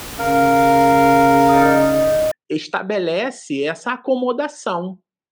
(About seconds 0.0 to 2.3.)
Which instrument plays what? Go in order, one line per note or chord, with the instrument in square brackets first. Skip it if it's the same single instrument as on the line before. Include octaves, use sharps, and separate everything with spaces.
[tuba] C#3 [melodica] A#4 F5
[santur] D#4 D5 D#6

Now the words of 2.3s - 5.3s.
estabelece essa acomodação.